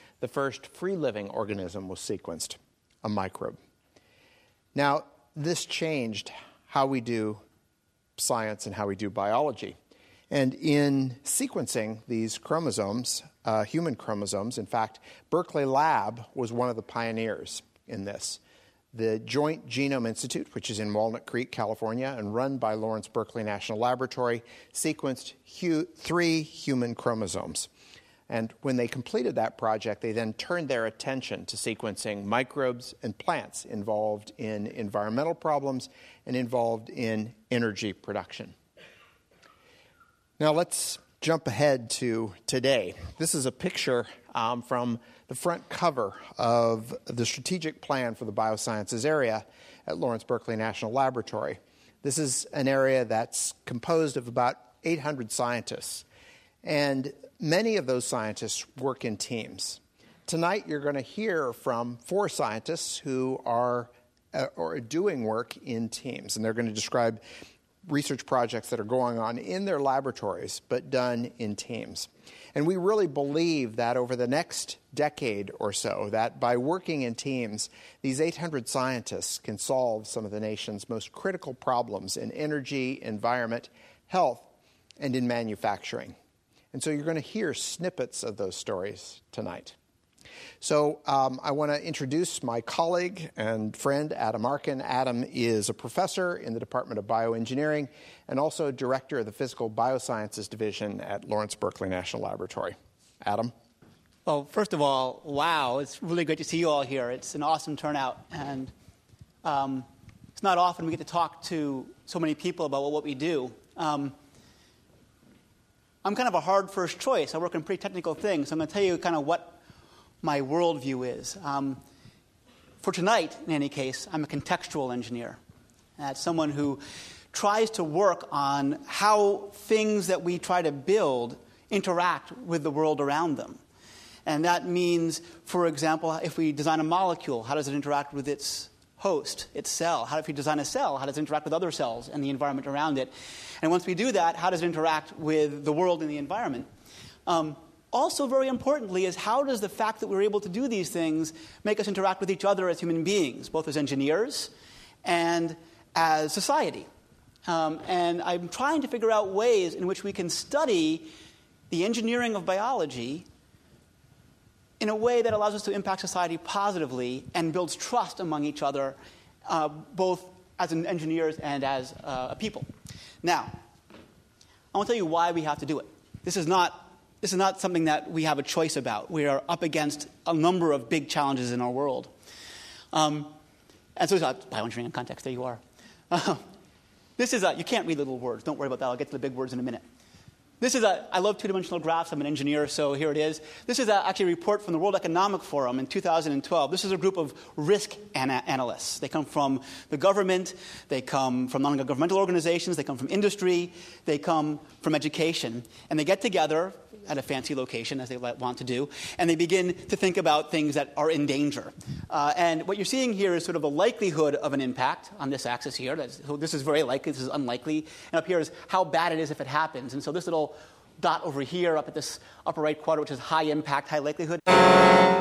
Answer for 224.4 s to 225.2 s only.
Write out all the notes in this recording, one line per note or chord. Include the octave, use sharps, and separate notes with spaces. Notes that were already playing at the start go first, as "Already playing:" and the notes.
G2 C#3 F3 F#3 A3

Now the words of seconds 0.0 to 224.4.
the first free living organism was sequenced, a microbe. Now, this changed how we do science and how we do biology. And in sequencing these chromosomes, uh, human chromosomes, in fact, Berkeley Lab was one of the pioneers in this. The Joint Genome Institute, which is in Walnut Creek, California, and run by Lawrence Berkeley National Laboratory, sequenced hu- three human chromosomes. And when they completed that project, they then turned their attention to sequencing microbes and plants involved in environmental problems and involved in energy production. Now let's jump ahead to today. This is a picture um, from the front cover of the strategic plan for the biosciences area at Lawrence Berkeley National Laboratory. This is an area that's composed of about 800 scientists, and many of those scientists work in teams. Tonight, you're going to hear from four scientists who are, uh, doing work in teams, and they're going to describe research projects that are going on in their laboratories, but done in teams. And we really believe that over the next decade or so, that by working in teams, these 800 scientists can solve some of the nation's most critical problems in energy, environment, health, and in manufacturing. And so you're going to hear snippets of those stories tonight. So um, I want to introduce my colleague and friend, Adam Arkin. Adam is a professor in the Department of Bioengineering and also director of the Physical Biosciences Division at Lawrence Berkeley National Laboratory. Adam? Well, first of all, wow, it's really great to see you all here. It's an awesome turnout. And um, it's not often we get to talk to so many people about what we do. Um, I'm kind of a hard first choice. I work in pretty technical things. So I'm going to tell you kind of what my worldview is. Um, for tonight, in any case, I'm a contextual engineer. That's someone who tries to work on how things that we try to build interact with the world around them. And that means, for example, if we design a molecule, how does it interact with its host, its cell? How if we design a cell, how does it interact with other cells and the environment around it? And once we do that, how does it interact with the world and the environment? Um, also, very importantly, is how does the fact that we're able to do these things make us interact with each other as human beings, both as engineers and as society? Um, and I'm trying to figure out ways in which we can study the engineering of biology in a way that allows us to impact society positively and builds trust among each other, uh, both as engineers and as uh, a people. Now, I want to tell you why we have to do it. This is not this is not something that we have a choice about. We are up against a number of big challenges in our world. Um, and so, uh, bioengineering in context, there you are. Uh, this is a, you can't read little words. Don't worry about that. I'll get to the big words in a minute. This is a, I love two dimensional graphs. I'm an engineer, so here it is. This is a, actually a report from the World Economic Forum in 2012. This is a group of risk ana- analysts. They come from the government, they come from non governmental organizations, they come from industry, they come from education. And they get together at a fancy location, as they want to do, and they begin to think about things that are in danger. Uh, and what you're seeing here is sort of a likelihood of an impact on this axis here. That's, so this is very likely, this is unlikely. And up here is how bad it is if it happens. And so this little dot over here, up at this upper right quadrant, which is high impact, high likelihood,